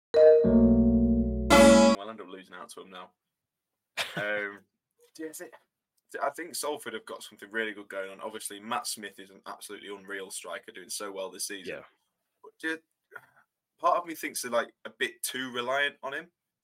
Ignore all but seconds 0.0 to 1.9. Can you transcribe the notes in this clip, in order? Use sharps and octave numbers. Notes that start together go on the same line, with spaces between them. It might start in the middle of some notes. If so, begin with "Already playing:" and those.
A#4 D#5
B1 F#3 A3 A#3
G#3 A#3 C#4 E4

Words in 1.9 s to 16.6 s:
We'll end up losing out to them now. Um, yeah, I think, I think Salford have got something really good going on. Obviously, Matt Smith is an absolutely unreal striker, doing so well this season. Yeah. But ju- part of me thinks they're like a bit too reliant on him.